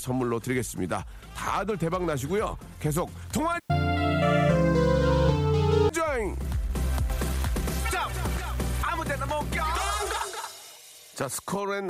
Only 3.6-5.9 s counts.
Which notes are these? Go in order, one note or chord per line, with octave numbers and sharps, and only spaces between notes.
F2 D3 F5
E5
D5
C#2 C#3 E3 C5
B4
A#4
F2 D3 A4
G#4
A#4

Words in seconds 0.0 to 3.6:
선물로 드리겠습니다. 다들 대박 나시고요. 계속 통화